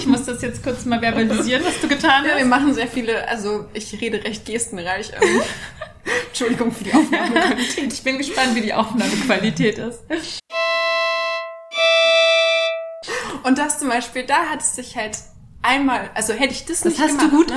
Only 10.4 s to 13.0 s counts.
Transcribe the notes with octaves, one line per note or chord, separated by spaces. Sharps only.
E5 C6
E5 D6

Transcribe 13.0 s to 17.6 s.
Und das zum Beispiel, da hat es sich halt einmal, also hätte ich das, Das nicht hast gemacht, du gut ne?